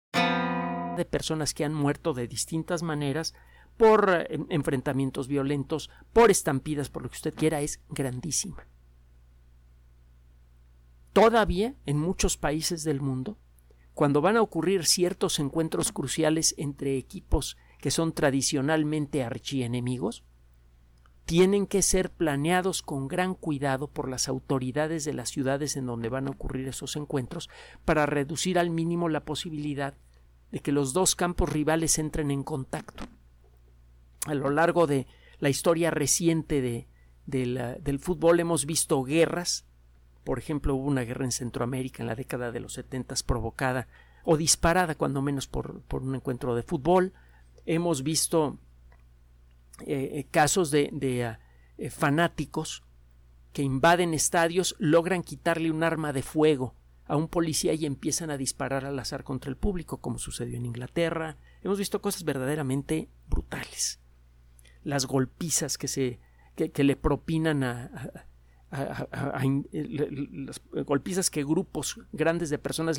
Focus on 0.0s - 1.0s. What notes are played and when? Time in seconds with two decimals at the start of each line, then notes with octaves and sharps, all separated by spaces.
0.14 F2 F3 B3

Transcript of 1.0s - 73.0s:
de personas que han muerto de distintas maneras por eh, enfrentamientos violentos, por estampidas, por lo que usted quiera, es grandísima. Todavía en muchos países del mundo, cuando van a ocurrir ciertos encuentros cruciales entre equipos que son tradicionalmente archienemigos, tienen que ser planeados con gran cuidado por las autoridades de las ciudades en donde van a ocurrir esos encuentros para reducir al mínimo la posibilidad de que los dos campos rivales entren en contacto. A lo largo de la historia reciente de, del fútbol hemos visto guerras. Por ejemplo, hubo una guerra en Centroamérica en la década de los setentas provocada o disparada cuando menos por, por un encuentro de fútbol. Hemos visto eh, casos de, ah, eh, fanáticos que invaden estadios, logran quitarle un arma de fuego a un policía y empiezan a disparar al azar contra el público, como sucedió en Inglaterra. Hemos visto cosas verdaderamente brutales. Las golpizas que se que, le propinan a, las golpizas que grupos grandes de personas